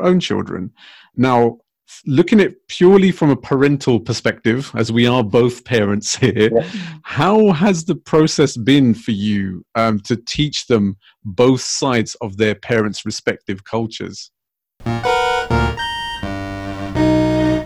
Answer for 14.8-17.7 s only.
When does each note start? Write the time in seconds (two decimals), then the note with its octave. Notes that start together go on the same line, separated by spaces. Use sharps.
14.86 A#2
15.04 A#4 B4 F#5
15.50 D2 A#2 A#4
15.77 A#5 G6
16.23 G2
16.95 B1 D#4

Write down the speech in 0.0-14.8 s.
own children. Now, looking at purely from a parental perspective, as we are both parents here, how has the process been for you um, to teach them both sides of their parents' respective cultures?